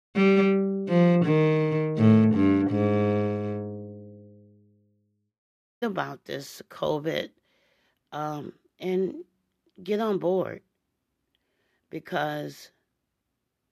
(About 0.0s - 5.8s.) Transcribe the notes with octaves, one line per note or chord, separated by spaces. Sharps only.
G3
F3
D#3
A2
G2
G#2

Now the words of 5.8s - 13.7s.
about this COVID. Um, and get on board because